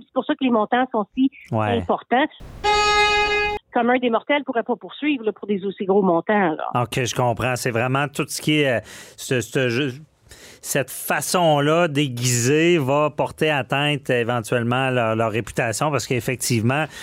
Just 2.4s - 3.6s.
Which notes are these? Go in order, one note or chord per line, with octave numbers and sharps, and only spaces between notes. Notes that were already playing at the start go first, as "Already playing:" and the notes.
G#4